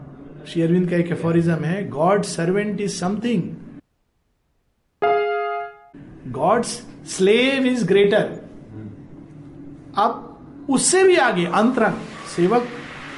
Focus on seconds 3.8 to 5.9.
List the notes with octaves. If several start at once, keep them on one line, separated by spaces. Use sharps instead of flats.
G#4 F5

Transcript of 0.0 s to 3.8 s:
श्री अरविंद का एक एफोरिज्म है God servant is something